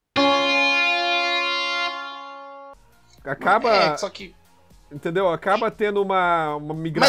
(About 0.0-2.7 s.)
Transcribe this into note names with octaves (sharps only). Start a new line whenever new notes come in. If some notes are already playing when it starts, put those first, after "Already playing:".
C#4 F4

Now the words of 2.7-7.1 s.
Acaba, É, só que. entendeu? Acaba tendo uma, uma migração.